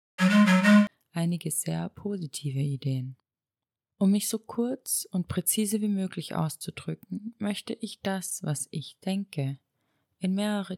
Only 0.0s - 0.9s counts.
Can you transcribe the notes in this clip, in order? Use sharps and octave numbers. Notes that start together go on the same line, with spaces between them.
F#3
G#3
F#3
G#3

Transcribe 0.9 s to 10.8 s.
einige sehr positive Ideen. Um mich so kurz und präzise wie möglich auszudrücken, möchte ich das, was ich denke, in mehrere